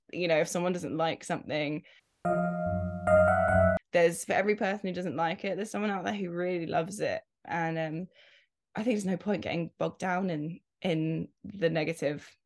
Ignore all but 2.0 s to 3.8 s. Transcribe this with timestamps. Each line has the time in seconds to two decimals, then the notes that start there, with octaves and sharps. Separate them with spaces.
2.25 F3 D#5 F5
2.66 F#2
3.07 F#2 D#5 F5
3.28 E5 F#5
3.48 F#2 E5 F#5